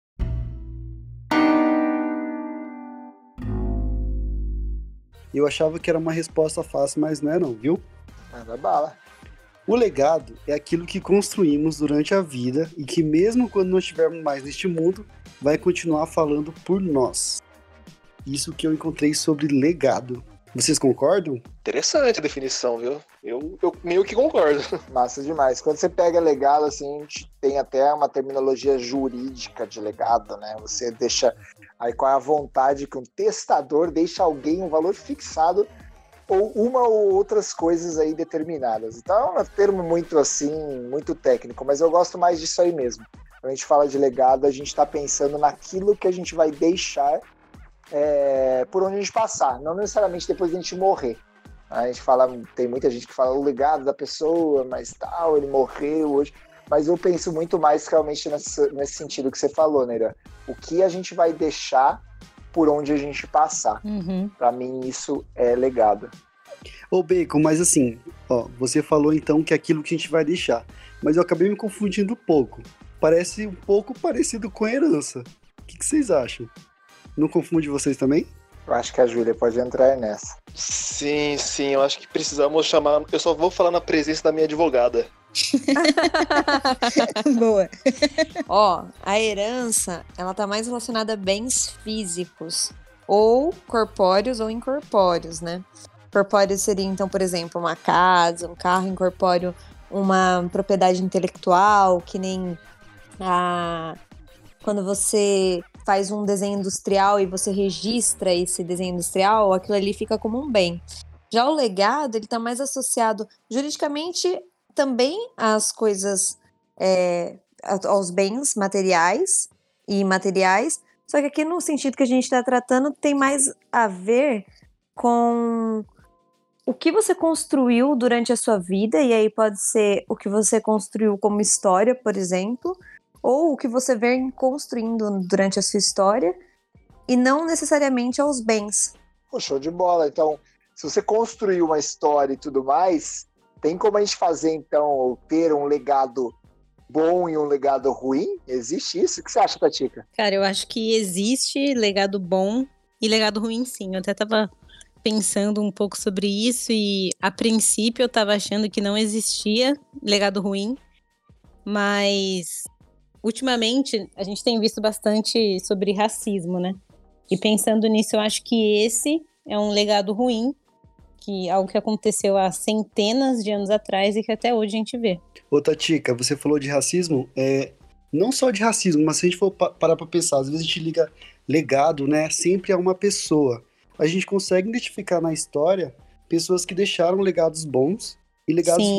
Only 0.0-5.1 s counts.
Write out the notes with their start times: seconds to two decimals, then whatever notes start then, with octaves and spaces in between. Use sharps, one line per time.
0.19 A#1 E4
1.31 B3 D4 D#4 G4
3.38 G#1 B3